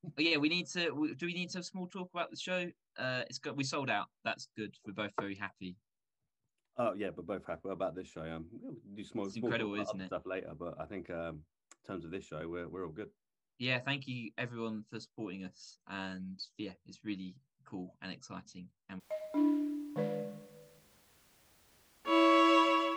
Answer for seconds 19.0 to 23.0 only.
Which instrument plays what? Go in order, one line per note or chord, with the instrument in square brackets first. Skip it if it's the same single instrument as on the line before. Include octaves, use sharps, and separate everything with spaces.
[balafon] D#5
D4 E4
D#3 G#3 B4 D5
[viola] E4 C#5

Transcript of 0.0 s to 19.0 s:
But yeah, we need to. we- Do we need to have small talk about the show? Uh, it's got we sold out. That's good. We're both very happy. Oh yeah, but both happy about this show. Um, we'll do small, It's small incredible, talk about isn't it? Stuff later, but I think um, in terms of this show, we're we're all good. Yeah, thank you everyone for supporting us, and yeah, it's really cool and exciting, and